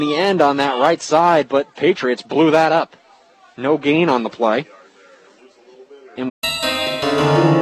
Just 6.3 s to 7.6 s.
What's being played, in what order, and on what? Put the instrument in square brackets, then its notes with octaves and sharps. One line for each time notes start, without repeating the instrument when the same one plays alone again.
[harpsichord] E5 A#5
C4 D#4
[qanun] E5
[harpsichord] C#3 [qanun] D4 A4 C6
[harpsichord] D3 [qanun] D#3 C#4 D#5
[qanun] E3 F3